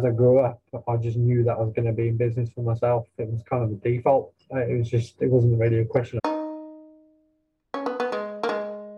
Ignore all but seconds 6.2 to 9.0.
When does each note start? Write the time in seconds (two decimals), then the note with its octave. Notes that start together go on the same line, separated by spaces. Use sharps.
6.24 D#4
7.74 C#4
7.86 B3
8.00 B3
8.12 G#3
8.43 A#3
8.49 G#3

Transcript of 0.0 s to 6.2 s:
I grew up, I just knew that I was going to be in business for myself. It was kind of the default. It was just, it wasn't really a question